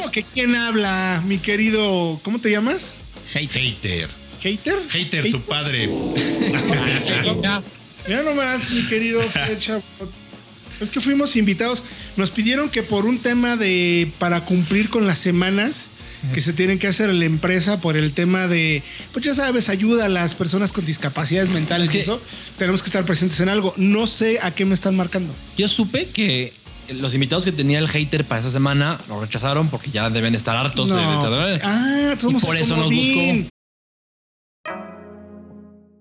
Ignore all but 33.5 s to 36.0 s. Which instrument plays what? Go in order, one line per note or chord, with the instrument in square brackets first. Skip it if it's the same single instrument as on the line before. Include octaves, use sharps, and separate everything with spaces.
[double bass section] F2 G#3 [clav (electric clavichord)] F#3 E4 D#5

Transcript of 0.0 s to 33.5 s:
¿Cómo que quién habla, mi querido? ¿Cómo te llamas? Hater. Hater. ¿Hater? Hater, tu padre. Ya. Mira nomás, mi querido. Es que fuimos invitados. Nos pidieron que por un tema de. para cumplir con las semanas que se tienen que hacer en la empresa por el tema de. Pues ya sabes, ayuda a las personas con discapacidades mentales y eso. Tenemos que estar presentes en algo. No sé a qué me están marcando. Yo supe que los invitados que tenía el hater para esa semana lo rechazaron porque ya deben estar hartos de, de- pues, ah, y somos por eso nos buscó.